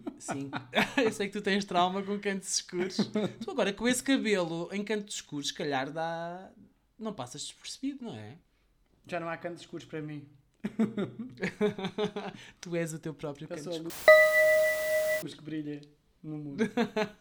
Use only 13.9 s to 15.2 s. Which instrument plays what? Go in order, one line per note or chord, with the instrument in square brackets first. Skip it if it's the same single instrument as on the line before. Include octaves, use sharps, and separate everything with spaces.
[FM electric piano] D#5 B6